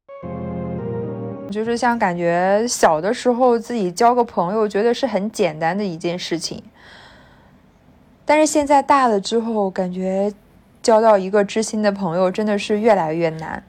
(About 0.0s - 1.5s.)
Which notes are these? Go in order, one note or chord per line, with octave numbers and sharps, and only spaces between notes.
C#5
F2 C3 F3 G#3 C5
A#2 G3 A#4
D#4
C#4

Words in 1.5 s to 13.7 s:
就是像感觉小的时候自己交个朋友，觉得是很简单的一件事情，但是现在大了之后，感觉交到一个知心的朋友真的是越来越难。